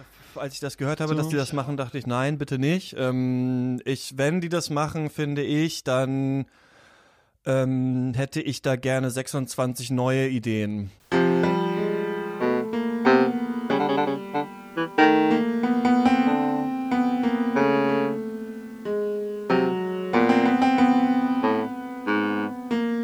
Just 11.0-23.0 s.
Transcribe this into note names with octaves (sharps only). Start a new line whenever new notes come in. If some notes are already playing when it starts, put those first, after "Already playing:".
C3 F3
G3
G#3
B2 A3
A#3
C3 B3
C#3 G3
D3
C#3
D3
C#3
D3
E3
D#3 A3
A#3
B3
B3
C4
D3
B3
A#3
C#3 A3
A3
G#3
C3 F#3
A#2 B3
C4
B3
C4
B3
A2
G#2
A#3